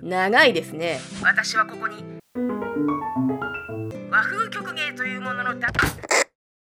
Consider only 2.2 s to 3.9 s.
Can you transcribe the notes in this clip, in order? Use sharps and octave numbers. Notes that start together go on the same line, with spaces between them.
B3
G#3
A#4
D3
C#6
A5
C3
G#4
F6
E7
A2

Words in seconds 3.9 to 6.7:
和風曲芸というもののだ